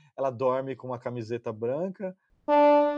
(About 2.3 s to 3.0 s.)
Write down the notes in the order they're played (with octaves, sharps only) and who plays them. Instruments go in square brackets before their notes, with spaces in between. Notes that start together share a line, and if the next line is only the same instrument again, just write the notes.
[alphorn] D4